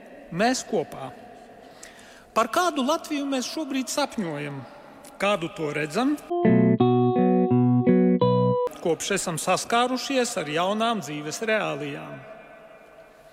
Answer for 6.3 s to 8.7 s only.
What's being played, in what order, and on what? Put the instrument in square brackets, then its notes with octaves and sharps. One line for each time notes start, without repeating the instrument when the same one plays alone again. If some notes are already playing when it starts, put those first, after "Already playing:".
Already playing: [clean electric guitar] F4
B2 F#3 A3
B2 F#4
F#3 B3
B2
F#3 B3
B1 B4